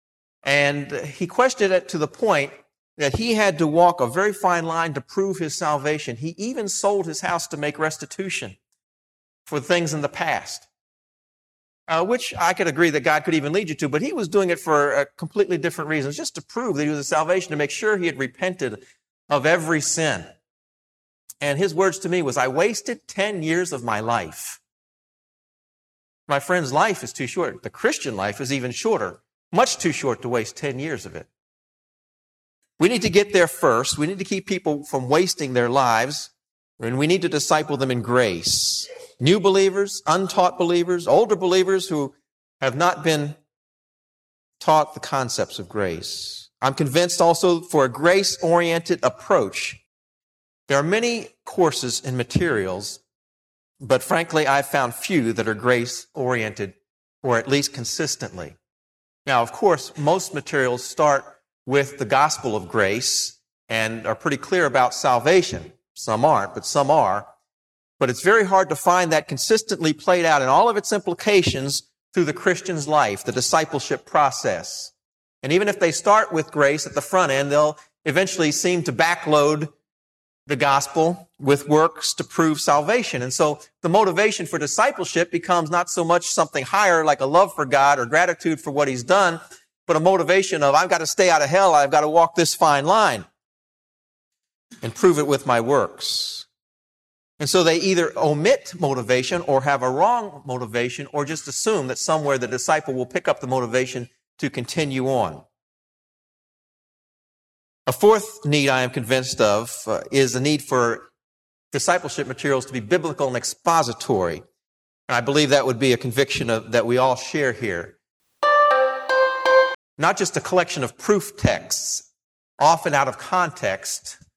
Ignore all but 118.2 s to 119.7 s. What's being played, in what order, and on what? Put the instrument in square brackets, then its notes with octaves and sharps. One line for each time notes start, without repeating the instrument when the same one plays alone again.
[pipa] D5
C4
C5
C5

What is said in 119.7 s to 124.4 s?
Not just a collection of proof texts, often out of context,